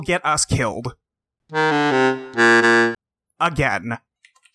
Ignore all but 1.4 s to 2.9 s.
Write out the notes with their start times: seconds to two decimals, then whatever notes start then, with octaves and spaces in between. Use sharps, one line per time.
1.52 D#3
1.71 D3
1.91 C3
2.36 A#2
2.62 A#2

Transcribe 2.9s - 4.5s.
again.